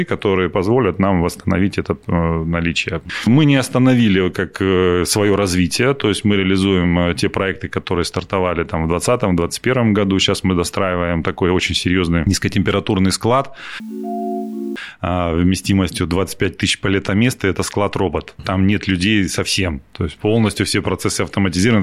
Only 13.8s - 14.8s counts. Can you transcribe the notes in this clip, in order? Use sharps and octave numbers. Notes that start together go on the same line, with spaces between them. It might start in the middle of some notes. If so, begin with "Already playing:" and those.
Already playing: A3
C#4 F#4
A3 F5
C#4 F#4
A3
C#4 F4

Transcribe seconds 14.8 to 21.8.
вместимостью 25 тысяч палетоместа. Это склад-робот. Там нет людей совсем. То есть полностью все процессы автоматизированы.